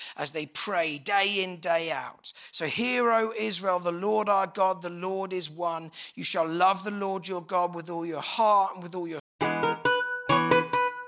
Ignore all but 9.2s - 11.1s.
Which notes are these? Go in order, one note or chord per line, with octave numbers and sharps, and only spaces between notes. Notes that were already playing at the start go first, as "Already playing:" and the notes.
E3 G#3 B3 G#4
A#4
B4
E3 B3 C#5
B4
B4